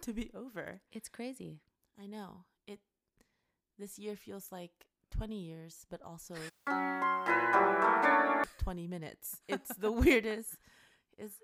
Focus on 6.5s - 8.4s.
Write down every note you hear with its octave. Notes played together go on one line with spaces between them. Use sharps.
F#3 C#4
C6
A#2 E4 B4
E3 F#3 G3
A3 A#3
C#4 D4 C#5 D5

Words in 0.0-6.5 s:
to be over. It's crazy. I know. It this year feels like 20 years, but also